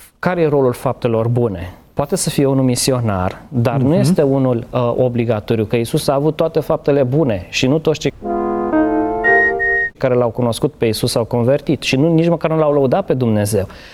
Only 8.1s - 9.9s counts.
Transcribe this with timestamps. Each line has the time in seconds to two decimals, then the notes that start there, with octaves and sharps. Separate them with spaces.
8.24 G#3 B3 F4
8.73 A2 D#4 F4 A4
9.24 G4 A#4 F5 A#6
9.60 A#6